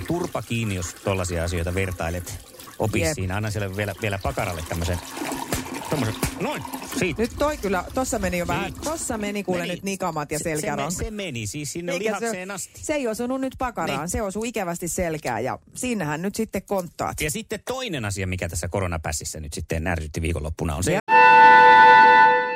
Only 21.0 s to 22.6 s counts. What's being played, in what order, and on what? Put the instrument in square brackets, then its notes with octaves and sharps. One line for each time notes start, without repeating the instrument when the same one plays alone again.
[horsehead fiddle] B4 A5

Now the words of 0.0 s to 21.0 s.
Turpa kiinni, jos tollaisia asioita vertailet. Jep. siinä. Anna siellä vielä, vielä pakaralle tämmöisen. Tommosen. Noin. Siitä. Nyt toi kyllä, tossa meni jo vähän, tossa meni kuule Meni. nyt nikamat ja Se- se, selkäranka. se, se meni siis sinne Eikä lihakseen se, asti. se ei osunut nyt pakaraan, Niin. se osuu ikävästi selkään ja siinähän nyt sitten konttaat. Ja sitten toinen asia, mikä tässä koronapässissä nyt sitten ärsytti viikonloppuna, on se, Joo.